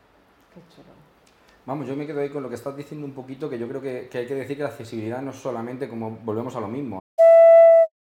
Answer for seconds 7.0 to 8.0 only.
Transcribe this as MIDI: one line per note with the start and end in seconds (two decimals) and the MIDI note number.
7.19 7.83 76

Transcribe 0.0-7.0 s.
Qué chulo. Vamos, yo me quedo ahí con lo que estás diciendo un poquito, que yo creo que, hay que decir que la accesibilidad no es solamente como volvemos a lo mismo,